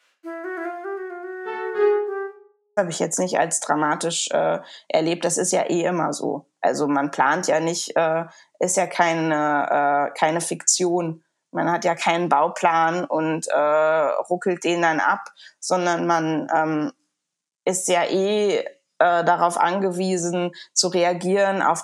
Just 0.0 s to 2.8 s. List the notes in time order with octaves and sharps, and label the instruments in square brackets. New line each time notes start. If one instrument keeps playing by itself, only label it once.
[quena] E4
F#4
E4
F4
G4
F#4
F4
F#4
[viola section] A4
G#4
[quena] G4